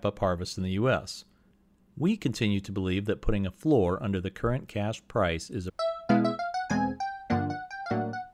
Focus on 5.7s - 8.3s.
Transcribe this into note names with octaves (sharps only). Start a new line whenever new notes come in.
E5
B2 G#3 B3 E4 F5
E5
F5
F#5
E2 B2 G#3 C4 G#5
G5
G2 D3 F3 A#3 D4 F#5
F#5
G5
F5
A2 F#3 A#3 D4 F#5
F#5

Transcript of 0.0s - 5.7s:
up harvest in the U.S. We continue to believe that putting a floor under the current cash price is a